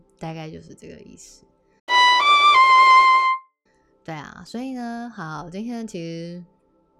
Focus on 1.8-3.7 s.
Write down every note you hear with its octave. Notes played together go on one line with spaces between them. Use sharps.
B5
D6
C6